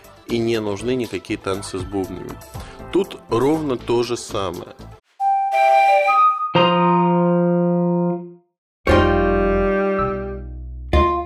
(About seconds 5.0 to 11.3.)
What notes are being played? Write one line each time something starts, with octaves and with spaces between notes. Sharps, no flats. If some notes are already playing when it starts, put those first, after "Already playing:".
G5
E5 G5
D5
D#6
F3 C5 A#5 C6 D#6
F#1 F2 G3 D#4 F4 C5 C#5 G5
B1 E6
D2 F4 D#5